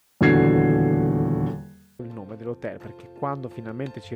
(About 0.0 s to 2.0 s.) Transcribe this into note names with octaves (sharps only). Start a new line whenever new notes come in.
D#1 E2 D3 F#4 G#6 C7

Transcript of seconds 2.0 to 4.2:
il nome dell'hotel perché quando finalmente ci